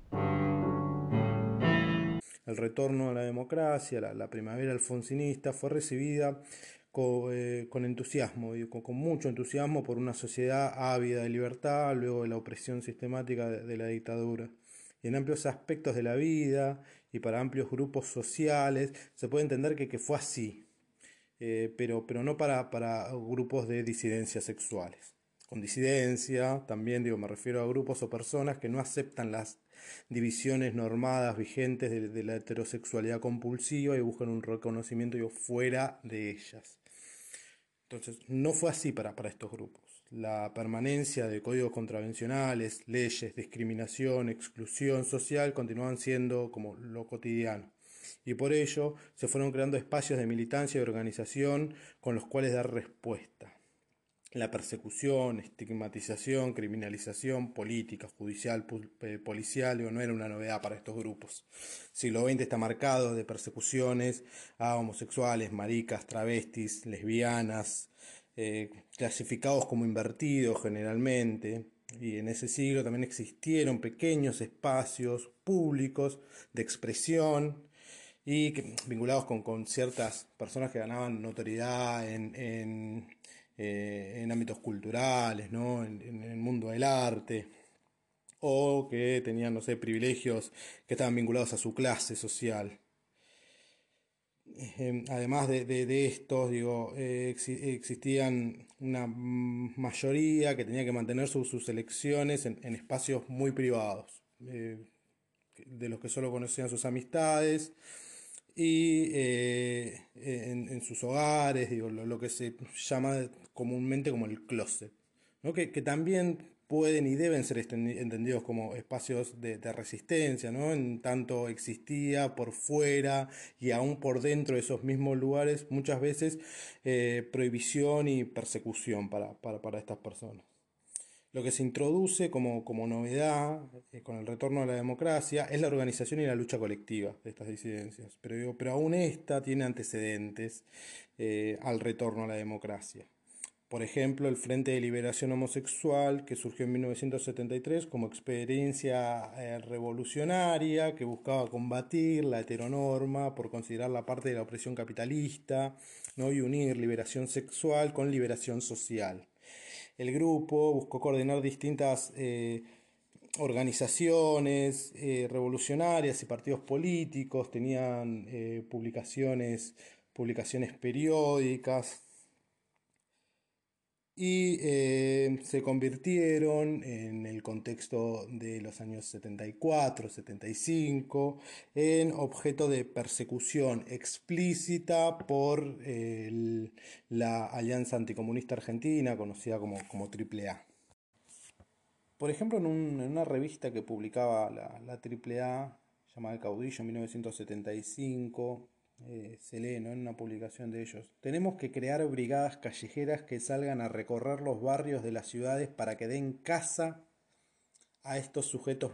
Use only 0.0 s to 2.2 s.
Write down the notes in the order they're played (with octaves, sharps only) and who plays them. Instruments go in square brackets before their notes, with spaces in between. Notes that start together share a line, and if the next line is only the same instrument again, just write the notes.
[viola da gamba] G2 [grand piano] D3 F#3 C#4 F#4
[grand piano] D3 F#3 C#4 F#4
[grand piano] D2 C#3 G3 [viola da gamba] A2
[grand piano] D2 C#3 G3 [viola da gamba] E3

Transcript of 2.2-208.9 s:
El retorno a la democracia, la, la primavera alfonsinista, fue recibida con, con entusiasmo, con, con, mucho entusiasmo por una sociedad ávida de libertad luego de la opresión sistemática de, la dictadura en amplios aspectos de la vida y para amplios grupos sociales, se puede entender que, que fue así, eh, pero, pero no para, para grupos de disidencias sexuales. Con disidencia, también digo, me refiero a grupos o personas que no aceptan las divisiones normadas vigentes de, la heterosexualidad compulsiva y buscan un reconocimiento digo, fuera de ellas. Entonces, no fue así para, para estos grupos. La permanencia de códigos contravencionales, leyes, discriminación, exclusión social continuaban siendo como lo cotidiano. Y por ello se fueron creando espacios de militancia y organización con los cuales dar respuesta la persecución, estigmatización, criminalización política, judicial, eh, policial, no era una novedad para estos grupos. Siglo XX está marcado de persecuciones a homosexuales, maricas, travestis, lesbianas, eh, clasificados como invertidos generalmente. Y en ese siglo también existieron pequeños espacios públicos de expresión y vinculados con, ciertas personas que ganaban notoriedad en eh, en ámbitos culturales, ¿no? En, el mundo del arte, o que tenían, no sé, privilegios que estaban vinculados a su clase social. Eh, además de, de, estos, digo, eh, existían una mayoría que tenía que mantener sus elecciones en, en, espacios muy privados, de los que solo conocían sus amistades, y eh, en, sus hogares, digo, lo, que se llama comúnmente como el closet, ¿no? que, también pueden y deben ser entendidos como espacios de, resistencia, ¿no? en tanto existía por fuera y aún por dentro de esos mismos lugares muchas veces eh, prohibición y persecución para, para, para estas personas. Lo que se introduce como, como novedad eh, con el retorno a la democracia es la organización y la lucha colectiva de estas disidencias. Pero, pero aún esta tiene antecedentes eh, al retorno a la democracia. Por ejemplo, el Frente de Liberación Homosexual, que surgió en 1973 como experiencia eh, revolucionaria que buscaba combatir la heteronorma por considerarla parte de la opresión capitalista ¿no? y unir liberación sexual con liberación social. El grupo buscó coordinar distintas eh, organizaciones eh, revolucionarias y partidos políticos, tenían publicaciones, publicaciones periódicas, y eh, se convirtieron en el contexto de los años 74, 75 en objeto de persecución explícita por la Alianza Anticomunista Argentina, conocida como, como AAA. Por ejemplo, en, una revista que publicaba la, la AAA, llamada Caudillo en 1975, eh, se lee en una publicación de ellos. Tenemos que crear brigadas callejeras que salgan a recorrer los barrios de las ciudades para que den casa a estos sujetos